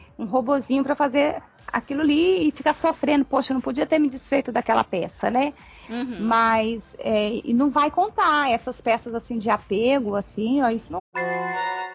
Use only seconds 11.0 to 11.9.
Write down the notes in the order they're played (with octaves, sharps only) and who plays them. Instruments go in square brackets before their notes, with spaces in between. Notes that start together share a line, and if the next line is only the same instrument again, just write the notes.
[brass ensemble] F3 [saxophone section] F#4 [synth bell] B5 A6 C7
[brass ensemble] B4 C#5 [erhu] A#5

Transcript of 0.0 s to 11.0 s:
um robozinho para fazer aquilo ali e ficar sofrendo, poxa, eu não podia ter me desfeito daquela peça, né? Uhum. Mas é, e não vai contar essas peças assim de apego, assim, ó, isso não